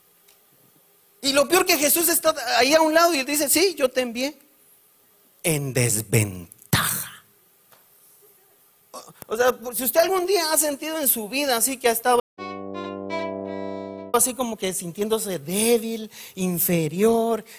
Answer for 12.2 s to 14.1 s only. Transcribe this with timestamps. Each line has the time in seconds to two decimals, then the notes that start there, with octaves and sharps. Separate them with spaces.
12.39 G2 F#4
12.74 F4
13.09 E4
13.45 E4